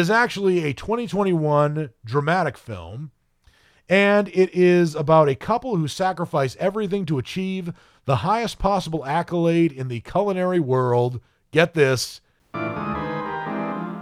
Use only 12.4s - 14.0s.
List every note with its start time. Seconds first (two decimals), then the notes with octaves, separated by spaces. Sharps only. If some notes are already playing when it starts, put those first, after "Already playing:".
12.54 A2 E3 D4 F4 D6
12.76 D2 G#3 A3 D#6
12.95 D#3 B4 C5 G#5
13.25 G4 A#4
13.46 E3 G#3 C4 D4
13.75 F3